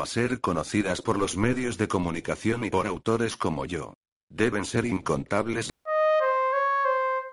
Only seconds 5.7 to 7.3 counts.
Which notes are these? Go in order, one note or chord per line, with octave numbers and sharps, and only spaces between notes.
D#5
C5
C#5
C5